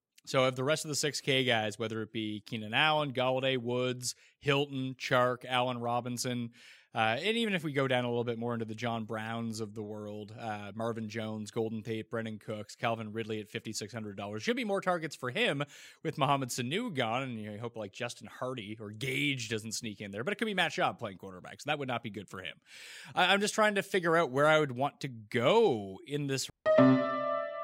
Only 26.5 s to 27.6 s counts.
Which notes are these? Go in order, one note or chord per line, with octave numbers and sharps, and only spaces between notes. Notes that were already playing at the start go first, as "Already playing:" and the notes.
D#5
C3 D5 E5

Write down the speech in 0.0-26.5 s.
So, of the rest of the 6K guys, whether it be Keenan Allen, Golladay, Woods, Hilton, Chark, Allen Robinson, uh, and even if we go down a little bit more into the John Browns of the world, uh, Marvin Jones, Golden Tate, Brandin Cooks, Calvin Ridley at fifty six hundred dollars should be more targets for him with Mohamed Sanu gone, and you know, hope like Justin Hardy or Gage doesn't sneak in there, but it could be Matt Schaub playing quarterback, so that would not be good for him. I- I'm just trying to figure out where I would want to go in this